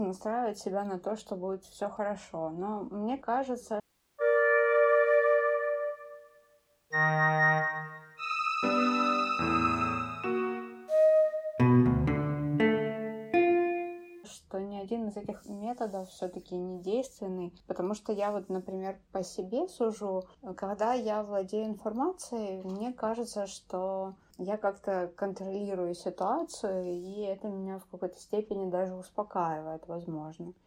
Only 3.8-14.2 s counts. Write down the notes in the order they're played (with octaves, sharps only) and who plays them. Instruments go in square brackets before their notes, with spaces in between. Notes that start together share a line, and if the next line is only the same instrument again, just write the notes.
[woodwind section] A#4 D5
[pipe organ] D#3 A#6
[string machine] D#6 E6
[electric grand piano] G3 B3 D4
E2 A2
A#3 F#4 E7
[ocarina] D#5
[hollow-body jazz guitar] B2
D2
D3
A3
F4